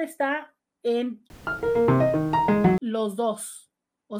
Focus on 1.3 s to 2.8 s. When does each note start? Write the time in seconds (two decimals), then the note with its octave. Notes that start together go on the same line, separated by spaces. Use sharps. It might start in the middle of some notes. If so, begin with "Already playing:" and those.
1.47 F6
1.63 A#4
1.75 A#3
1.88 C3
2.00 D#5
2.14 D#3
2.33 A#5
2.48 G#3
2.64 F#3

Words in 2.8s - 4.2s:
los dos. O